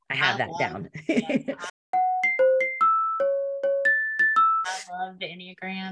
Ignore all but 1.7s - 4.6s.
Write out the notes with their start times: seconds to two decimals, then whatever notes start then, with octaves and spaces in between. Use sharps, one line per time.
1.93 F#5
2.23 C7
2.39 C5
2.61 C7
2.81 E6
3.20 C#5
3.64 C#5
3.85 A6
4.19 A6
4.36 E6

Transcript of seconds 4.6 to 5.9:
love the Enneagram.